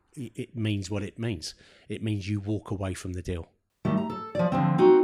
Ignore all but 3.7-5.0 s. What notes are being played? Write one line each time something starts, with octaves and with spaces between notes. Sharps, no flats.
D#3 G3 A3
A#5
A4
F3 D5
D3 F3 C4
C4 D#4 F#4